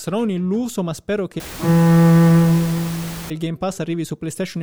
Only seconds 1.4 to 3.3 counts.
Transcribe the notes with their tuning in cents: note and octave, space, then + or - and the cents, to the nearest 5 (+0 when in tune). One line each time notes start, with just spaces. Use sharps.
E3 +20